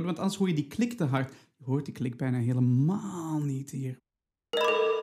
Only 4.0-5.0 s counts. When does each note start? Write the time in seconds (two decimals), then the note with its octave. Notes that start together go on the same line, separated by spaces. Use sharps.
4.53 A#4
4.57 D#5
4.61 B5
4.64 D6
4.68 A4